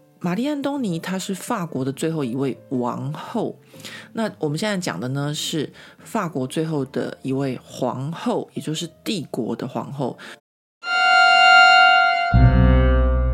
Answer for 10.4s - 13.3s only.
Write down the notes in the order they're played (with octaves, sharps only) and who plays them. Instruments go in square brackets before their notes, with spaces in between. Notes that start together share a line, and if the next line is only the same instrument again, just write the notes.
[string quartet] F5 F#5 F6
[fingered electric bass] B1 [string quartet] C3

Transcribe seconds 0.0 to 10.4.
玛丽安东尼她是法国的最后一位王后。那我们现在讲的呢，是法国最后的一位皇后，也就是帝国的皇后。